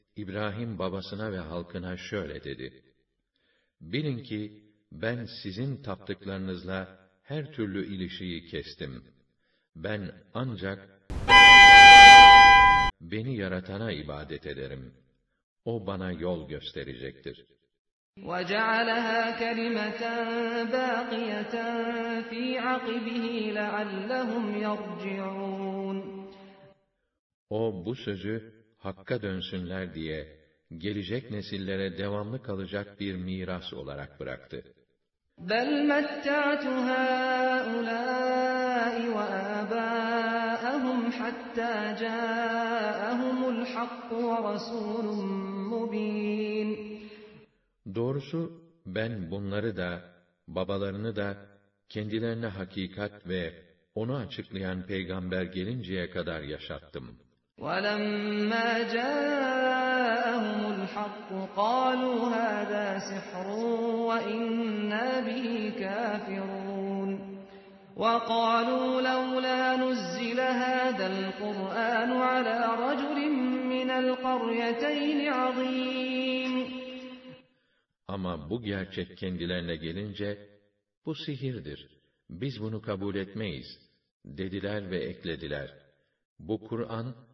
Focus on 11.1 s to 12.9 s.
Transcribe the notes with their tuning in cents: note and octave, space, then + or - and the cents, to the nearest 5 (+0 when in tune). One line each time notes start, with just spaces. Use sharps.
G5 +35 B5 +25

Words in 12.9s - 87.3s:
beni yaratana ibadet ederim. O bana yol gösterecektir. وَجَعَلَهَا كَلِمَةً بَاقِيَةً فِي عَقِبِهِ لَعَلَّهُمْ يَرْجِعُونَ O bu sözü hakka dönsünler diye gelecek nesillere devamlı kalacak bir miras olarak bıraktı. بَلْ مَتَّعْتُ هَٰؤُلَاءِ وَآبَاءَهُمْ حَتَّىٰ جَاءَهُمُ الْحَقُّ وَرَسُولٌ مُّبِينٌ Doğrusu ben bunları da, babalarını da, kendilerine hakikat ve onu açıklayan peygamber gelinceye kadar yaşattım. وَلَمَّا جَاءَهُمُ الْحَقُّ قَالُوا هَٰذَا سِحْرٌ وَإِنَّا بِهِ كَافِرُونَ وَقَالُوا لَوْلَا نُزِّلَ هَٰذَا الْقُرْآنُ عَلَىٰ رَجُلٍ مِّنَ الْقَرْيَتَيْنِ عَظِيمٍ Ama bu gerçek kendilerine gelince, bu sihirdir, biz bunu kabul etmeyiz, dediler ve eklediler. Bu Kur'an,